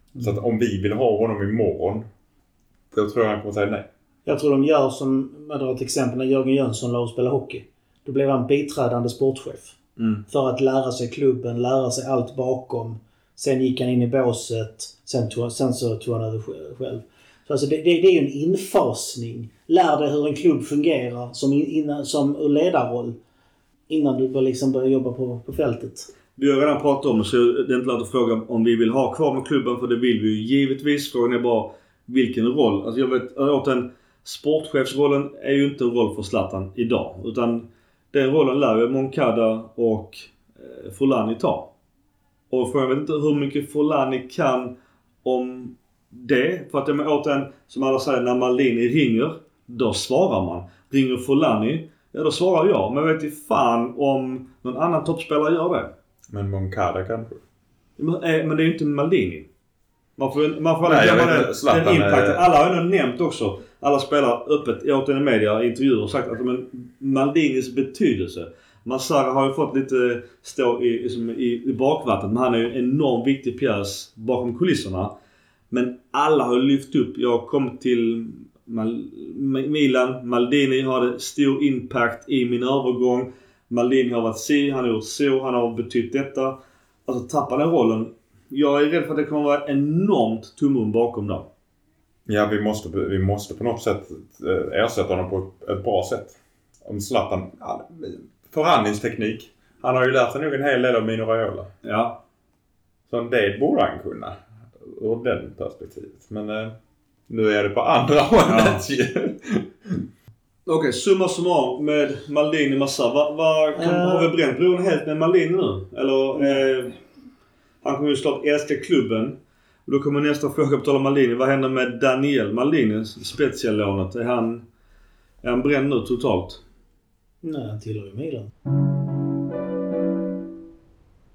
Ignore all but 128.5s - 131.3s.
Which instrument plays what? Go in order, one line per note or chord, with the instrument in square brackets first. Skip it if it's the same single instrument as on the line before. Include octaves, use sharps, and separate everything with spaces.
[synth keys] C#3 F#3 C#4 E4
C#3 F#3 C#4 E4
F#3 C#4 E4 B4 D5
F#3 C#4 E4 B4 D5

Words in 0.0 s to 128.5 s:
Så att om vi vill ha honom imorgon, då tror jag han kommer säga nej. Jag tror de gör som, jag drar ett exempel, när Jörgen Jönsson la och spela hockey. Då blev han biträdande sportchef. Mm. För att lära sig klubben, lära sig allt bakom. Sen gick han in i båset. Sen, tog, sen så tog han över sj- själv. Så alltså det, det, det är ju en infasning. Lär dig hur en klubb fungerar som, in, som ur ledarroll. Innan du bör liksom börja jobba på, på fältet. Vi har redan pratat om det så det är inte lätt att fråga om vi vill ha kvar med klubben för det vill vi ju givetvis. Frågan är bara vilken roll. Alltså jag vet återigen sportchefsrollen är ju inte en roll för Zlatan idag. Utan den rollen lär ju Moncada och eh, Folani ta. Och frågan vet inte hur mycket Folani kan om det. För att jag menar återigen, som alla säger, när Maldini ringer, då svarar man. Ringer Folani, ja då svarar jag. Men jag vet ju fan om någon annan toppspelare gör det. Men Moncada kanske? Men, eh, men det är ju inte Maldini. Man får, man får Nej, glömma den, den impacten. är- Alla har ju nämnt också. Alla spelare öppet, jag åt i media, intervjuer och sagt att men, Maldinis betydelse. Massara har ju fått lite stå i, liksom, i, i bakvattnet. Men han är ju en enormt viktig pjäs bakom kulisserna. Men alla har lyft upp. Jag kom till Mal, Milan. Maldini hade stor impact i min övergång. Maldini har varit si, han har gjort så, han har betytt detta. Alltså tappar den rollen. Jag är rädd för att det kommer vara enormt tomrum bakom där. Ja, vi måste, vi måste på något sätt eh, ersätta honom på ett, bra sätt. Om Zlatan... ja, Förhandlingsteknik. Han har ju lärt sig nog en hel del av Mino Raiola. Ja. Så det borde han kunna. Ur den perspektivet. Men eh, nu är det på andra hållet ju. Okej, summa summarum med Maldini Massa. Va, va, kan, Eh. Har vi bränt bron helt med Maldini nu? Eller? Eh, han kommer ju såklart älska klubben. Och då kommer nästa fråga på tal om Maldini. Vad händer med Daniel Maldini? Speciallånet. Är han, är han bränd nu totalt? Nej, han tillhör ju Milan.